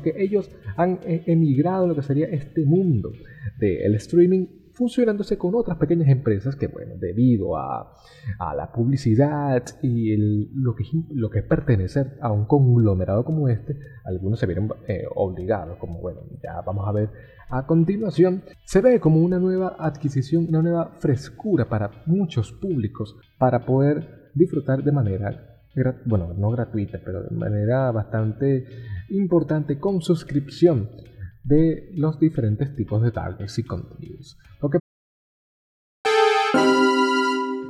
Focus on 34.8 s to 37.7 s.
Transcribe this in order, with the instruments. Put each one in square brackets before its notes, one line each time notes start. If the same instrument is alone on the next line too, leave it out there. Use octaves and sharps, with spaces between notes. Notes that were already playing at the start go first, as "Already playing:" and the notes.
[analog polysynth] G#4 A4 G5
[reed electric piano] C4 D#4 G4 [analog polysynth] B5 F6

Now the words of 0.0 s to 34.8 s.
que ellos han eh, emigrado a lo que sería este mundo del streaming funcionándose con otras pequeñas empresas que, bueno, debido a, a la publicidad y lo, que, lo que es pertenecer a un conglomerado como este, algunos se vieron eh, obligados, como, bueno, ya vamos a ver a continuación, se ve como una nueva adquisición, una nueva frescura para muchos públicos para poder disfrutar de manera, bueno, no gratuita, pero de manera bastante importante con suscripción de los diferentes tipos de targets y contenidos. Porque